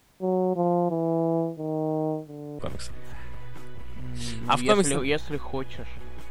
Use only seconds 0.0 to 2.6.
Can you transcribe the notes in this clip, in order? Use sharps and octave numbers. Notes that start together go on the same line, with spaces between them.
F#3
F3
E3
D#3
D3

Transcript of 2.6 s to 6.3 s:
комиксов. а в если, комиксах... Если хочешь.